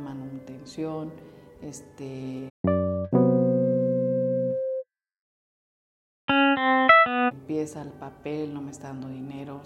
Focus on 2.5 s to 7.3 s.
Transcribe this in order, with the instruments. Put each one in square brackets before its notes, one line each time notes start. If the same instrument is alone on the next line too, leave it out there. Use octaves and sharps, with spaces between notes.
[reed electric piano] F#2 D5
[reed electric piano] C3 F#3 B3 [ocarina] C5
[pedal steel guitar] C#4
C4
E5
B3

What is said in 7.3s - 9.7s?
empieza el papel, no me está dando dinero,